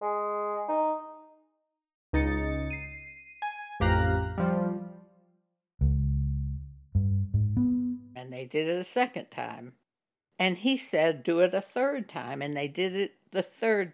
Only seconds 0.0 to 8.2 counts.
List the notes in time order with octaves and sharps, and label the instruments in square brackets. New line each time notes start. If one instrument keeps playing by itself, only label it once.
[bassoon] G#3
D#4
[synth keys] C#2 D#4 A6 C#7
C7 D#7
G#5
A1 F2 G4 F5 A#5 F#6
F3 G3
[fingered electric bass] C#2
G2
G#2
B3